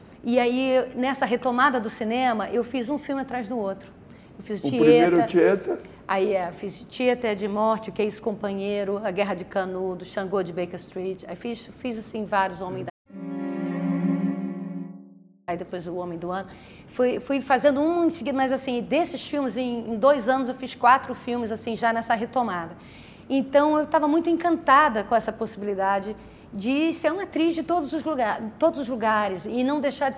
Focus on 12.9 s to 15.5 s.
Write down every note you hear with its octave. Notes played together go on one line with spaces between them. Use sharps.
F3 G3 C#4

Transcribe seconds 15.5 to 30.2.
aí depois o Homem do Ano. Fui, fui fazendo um em seguida, mas assim, desses filmes, em, em dois anos eu fiz quatro filmes, assim, já nessa retomada. Então eu estava muito encantada com essa possibilidade de ser uma atriz de todos os, lugar, todos os lugares e não deixar de